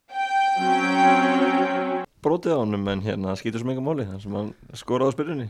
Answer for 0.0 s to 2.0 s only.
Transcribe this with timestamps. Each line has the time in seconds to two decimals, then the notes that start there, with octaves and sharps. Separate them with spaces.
0.14 G5
0.58 F#3 C4 C#4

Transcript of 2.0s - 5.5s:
brótið á honum en hérna skýtur sem enga máli þannig sem hann skoraði á spyrjunni